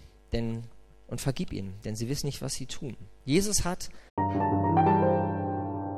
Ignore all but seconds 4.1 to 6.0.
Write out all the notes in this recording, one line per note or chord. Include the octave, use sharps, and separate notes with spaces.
G2 A#5
G2
A5
G2
A#5
E3
G5
G3 A5
C5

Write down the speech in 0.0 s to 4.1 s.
denn und vergib ihnen, denn sie wissen nicht, was sie tun. Jesus hat